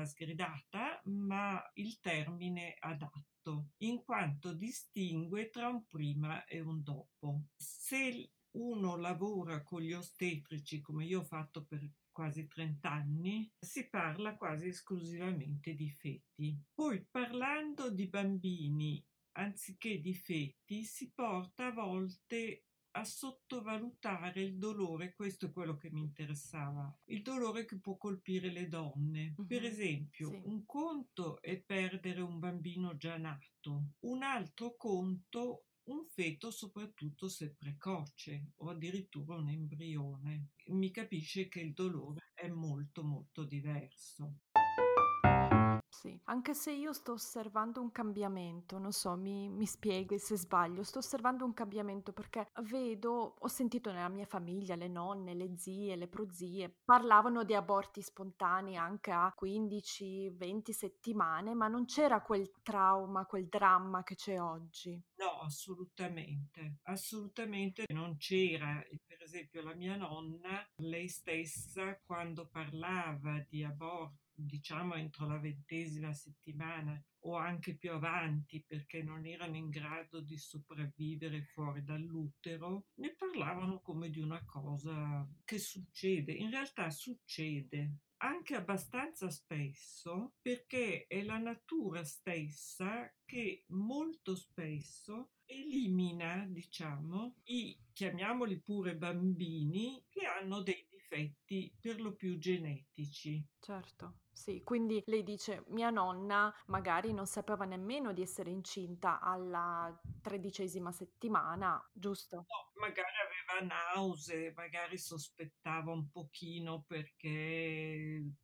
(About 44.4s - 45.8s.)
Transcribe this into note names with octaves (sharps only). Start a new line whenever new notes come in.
A5
B4
D6
C2
A2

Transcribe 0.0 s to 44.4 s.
sgridata, ma il termine adatto, in quanto distingue tra un prima e un dopo. Se uno lavora con gli ostetrici, come io ho fatto per quasi 30 anni, si parla quasi esclusivamente di feti. Poi parlando di bambini anziché di feti, si porta a volte a sottovalutare il dolore, questo è quello che mi interessava, il dolore che può colpire le donne. Uh-huh. Per esempio, sì. un conto è perdere un bambino già nato, un altro conto un feto soprattutto se precoce o addirittura un embrione. Mi capisce che il dolore è molto molto diverso.